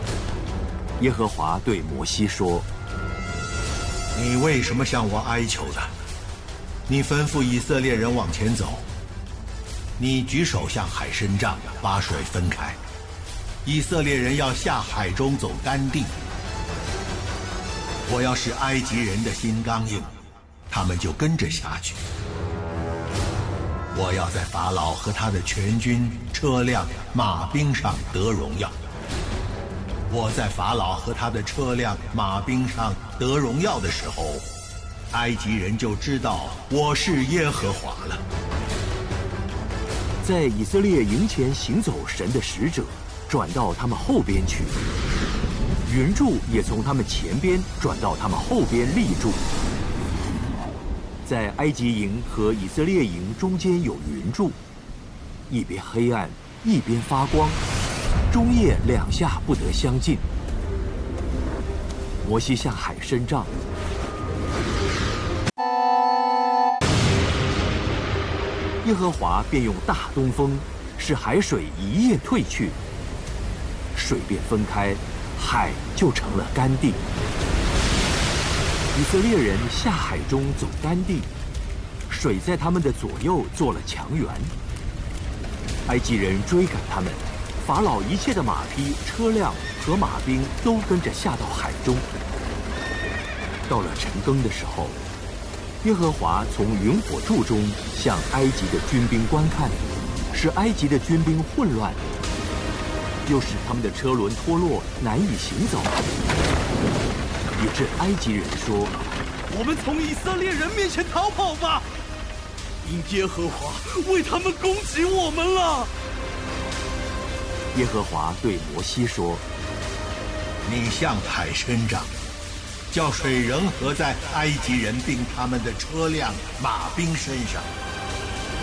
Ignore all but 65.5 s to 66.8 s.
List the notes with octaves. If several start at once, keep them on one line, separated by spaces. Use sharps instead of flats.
B3 C4 A5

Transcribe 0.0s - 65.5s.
耶和华对摩西说：“你为什么向我哀求呢？你吩咐以色列人往前走。你举手向海伸杖，把水分开。以色列人要下海中走干地。我要使埃及人的心刚硬，他们就跟着下去。”我要在法老和他的全军车辆马兵上得荣耀。我在法老和他的车辆马兵上得荣耀的时候，埃及人就知道我是耶和华了。在以色列营前行走，神的使者转到他们后边去，云柱也从他们前边转到他们后边立住。在埃及营和以色列营中间有云柱，一边黑暗，一边发光，中夜两下不得相近。摩西下海伸杖，